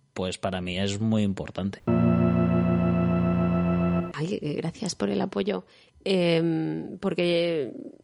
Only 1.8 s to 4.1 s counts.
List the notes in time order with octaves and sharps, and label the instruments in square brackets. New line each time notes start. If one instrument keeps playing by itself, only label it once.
[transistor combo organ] F2 E5 [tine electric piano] A#2